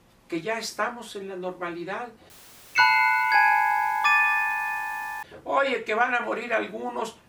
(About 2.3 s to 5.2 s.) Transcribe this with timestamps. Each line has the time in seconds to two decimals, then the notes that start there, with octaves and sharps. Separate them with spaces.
2.75 A5 B5 F#6 C7 C#7 E7
3.30 G#5 A5 G#6 C#7
4.04 D6 A6 D#7